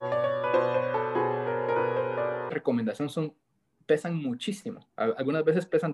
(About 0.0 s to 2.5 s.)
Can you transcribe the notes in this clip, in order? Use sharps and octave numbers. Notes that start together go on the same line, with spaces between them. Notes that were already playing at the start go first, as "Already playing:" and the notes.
Already playing: B2 C#5
D5
C#5
B4
B2 C5
C5
A4
B2 G#4
A#4
A#4
B2 B4
C5
D5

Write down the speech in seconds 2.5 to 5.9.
recomendación son pesan muchísimo. Algunas veces pesan